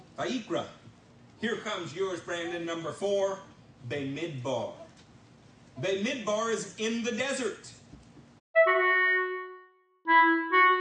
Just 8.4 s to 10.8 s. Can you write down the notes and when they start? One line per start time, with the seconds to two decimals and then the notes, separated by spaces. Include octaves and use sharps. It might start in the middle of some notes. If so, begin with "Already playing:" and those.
8.56 E5
8.67 F#4
8.77 F#4
10.08 E4
10.53 F#4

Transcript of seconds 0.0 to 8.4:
Vayikra. Here comes yours, Brandon, number four, Bemidbar. Bemidbar is in the desert.